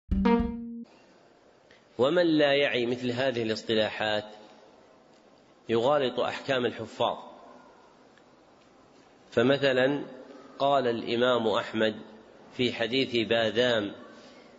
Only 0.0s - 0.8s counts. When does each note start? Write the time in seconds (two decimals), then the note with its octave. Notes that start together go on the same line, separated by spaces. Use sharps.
0.11 G3
0.25 A#3
0.39 A#3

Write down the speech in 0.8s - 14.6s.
ومن لا يعي مثل هذه الاصطلاحات يغالط أحكام الحفاظ. فمثلا قال الإمام أحمد في حديث باذام